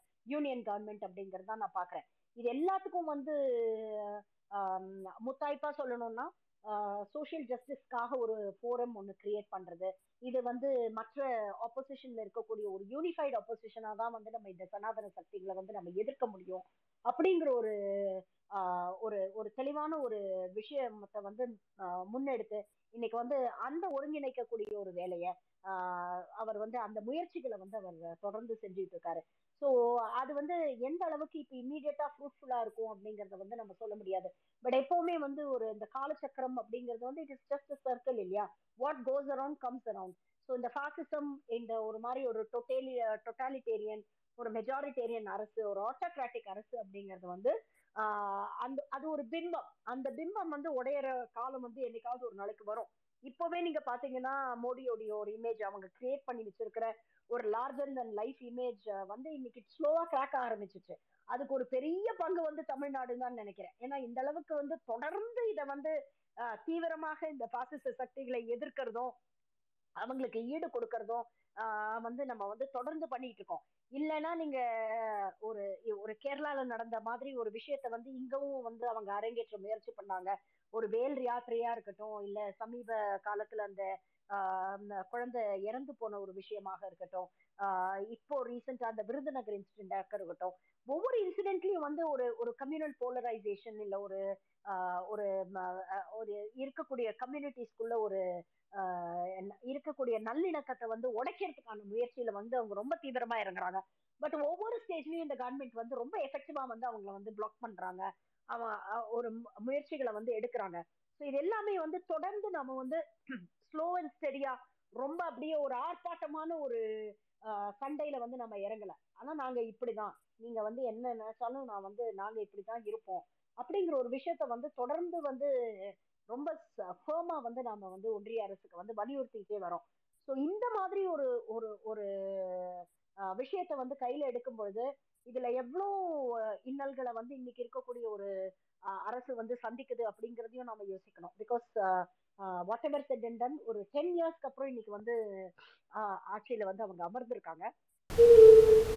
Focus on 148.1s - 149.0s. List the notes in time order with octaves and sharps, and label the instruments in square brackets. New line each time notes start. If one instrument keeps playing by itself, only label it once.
[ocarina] A#4
A#4
A4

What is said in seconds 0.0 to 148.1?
union government அப்படிங்கிறது தான் நான் பாக்குறேன் இது எல்லாத்துக்கும் வந்து um, முத்தாய்ப்பா சொல்லணும்னா சோசியல் ஜஸ்டிஸ்க்காக ஒரு ஃபோரம் ஒன்று கிரியேட் பண்றது. இது வந்து மற்ற ஆப்போசிஷன்ல இருக்கக்கூடிய ஒரு யூனிஃபைடு ஆப்போசிஷனா தான் வந்து நம்ம இந்த சனாதன சக்திகளை வந்து நம்ம எதிர்க்க முடியும். அப்படிங்கிற ஒரு ஒரு ஒரு தெளிவான ஒரு விஷயத்தை வந்து முன்னெடுத்து இன்னைக்கு வந்து அந்த ஒருங்கிணைக்கக்கூடிய ஒரு வேலையை அவர் வந்து அந்த முயற்சிகளை வந்து அவர் தொடர்ந்து செஞ்சுட்டு இருக்காரு. ஸோ அது வந்து எந்த அளவுக்கு இப்போ இம்மீடியட்டா ஃப்ரூட்ஃபுல்லா இருக்கும் அப்படிங்கறத வந்து நம்ம சொல்ல முடியாது. பட் எப்பவுமே வந்து ஒரு இந்த காலச்சக்கரம் அப்படிங்கிறது வந்து இட் இஸ் ஜஸ்ட் சர்க்கிள் இல்லையா? What goes around comes around so இந்த ஃபாசிசம் இந்த ஒரு மாதிரி ஒரு டொட்டேலி டொட்டாலிட்டேரியன் ஒரு மெஜாரிட்டேரியன் அரசு ஒரு ஆட்டோகிராட்டிக் அரசு அப்படிங்கிறது வந்து அந்த அது ஒரு பிம்பம். அந்த பிம்பம் வந்து உடையிற காலம் வந்து என்னைக்காவது ஒரு நாளைக்கு வரும். இப்பவே நீங்க பாத்தீங்கன்னா மோடியோடைய ஒரு இமேஜ் அவங்க கிரியேட் பண்ணி வச்சிருக்கிற ஒரு லார்ஜர் தன் லைஃப் இமேஜ் வந்து இன்னைக்கு ஸ்லோவா கிராக் ஆரம்பிச்சிச்சு. அதுக்கு ஒரு பெரிய பங்கு வந்து தமிழ்நாடு தான் நினைக்கிறேன். ஏன்னா இந்த அளவுக்கு வந்து தொடர்ந்து இதை வந்து தீவிரமாக இந்த பாசிச சக்திகளை எதிர்க்கிறதும் அவங்களுக்கு ஈடு கொடுக்கறதும் வந்து நம்ம வந்து தொடர்ந்து பண்ணிட்டு இருக்கோம். இல்லைன்னா நீங்க ஒரு ஒரு கேரளால நடந்த மாதிரி ஒரு விஷயத்த வந்து இங்கவும் வந்து அவங்க அரங்கேற்ற முயற்சி பண்ணாங்க. ஒரு வேல் யாத்திரையா இருக்கட்டும் இல்ல சமீப காலத்துல அந்த குழந்தை இறந்து போன ஒரு விஷயமாக இருக்கட்டும் இப்போ ரீசெண்டா அந்த விருதுநகர் இன்சிடென்டாக இருக்கட்டும் ஒவ்வொரு இன்சிடென்ட்லயும் வந்து ஒரு ஒரு கம்யூனல் போலரைசேஷன் இல்ல ஒரு ஒரு ஒரு இருக்கக்கூடிய கம்யூனிட்டிஸ்குள்ள ஒரு இருக்கக்கூடிய நல்லிணக்கத்தை வந்து உடைக்கிறதுக்கான முயற்சியில வந்து அவங்க ரொம்ப தீவிரமா இறங்குறாங்க. பட் ஒவ்வொரு ஸ்டேஜ்லயும் இந்த கவர்மெண்ட் வந்து ரொம்ப எஃபெக்டிவா வந்து அவங்கள வந்து பிளாக் பண்றாங்க. அவன் ஒரு முயற்சிகளை வந்து எடுக்கிறாங்க. ஸோ இது எல்லாமே வந்து தொடர்ந்து நம்ம வந்து ஸ்லோ அண்ட் ஸ்டெடியா ரொம்ப அப்படியே ஒரு ஆர்ப்பாட்டமான ஒரு சண்டையில வந்து நம்ம இறங்கல. ஆனா நாங்க இப்படிதான். நீங்க வந்து என்ன நினைச்சாலும் நான் வந்து நாங்க இப்படிதான் இருப்போம். அப்படிங்கிற ஒரு விஷயத்த வந்து தொடர்ந்து வந்து ரொம்ப ஃபேமா வந்து நாம வந்து ஒன்றிய அரசுக்கு வந்து வலியுறுத்திக்கிட்டே வரோம். ஸோ இந்த மாதிரி ஒரு ஒரு ஒரு விஷயத்த வந்து கையில எடுக்கும் பொழுது இதுல எவ்வளோ இன்னல்களை வந்து இன்னைக்கு இருக்கக்கூடிய ஒரு அரசு வந்து சந்திக்குது அப்படிங்கிறதையும் நாம யோசிக்கணும். பிகாஸ் வாட் எவர் செட் ஒரு டென் இயர்ஸ்க்கு அப்புறம் இன்னைக்கு வந்து ஆட்சியில வந்து அவங்க அமர்ந்திருக்காங்க.